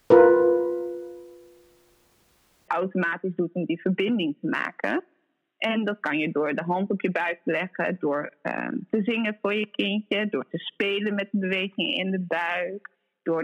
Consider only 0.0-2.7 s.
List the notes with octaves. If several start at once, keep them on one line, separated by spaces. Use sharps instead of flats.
F4 A#4 B4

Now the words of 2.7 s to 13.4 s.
automatisch doet om die verbinding te maken. En dat kan je door de hand op je buik te leggen, door uh, te zingen voor je kindje, door te spelen met de bewegingen in de buik, door